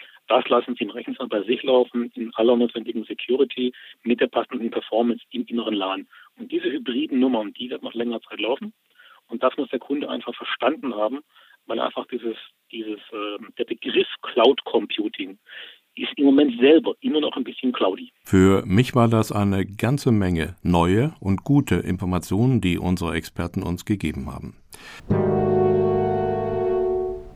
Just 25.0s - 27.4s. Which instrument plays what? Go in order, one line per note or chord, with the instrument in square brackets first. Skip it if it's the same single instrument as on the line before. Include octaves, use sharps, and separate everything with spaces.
[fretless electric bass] G#2 D#3 G3 [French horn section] A3 A#3 F#4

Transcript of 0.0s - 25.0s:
das lassen Sie im Rechenzentrum bei sich laufen, in aller notwendigen Security, mit der passenden Performance im inneren LAN. Und diese hybriden Nummern, die wird noch länger Zeit laufen. Und das muss der Kunde einfach verstanden haben, weil einfach dieses, dieses, äh, der Begriff Cloud Computing ist im Moment selber immer noch ein bisschen cloudy. Für mich war das eine ganze Menge neue und gute Informationen, die unsere Experten uns gegeben haben.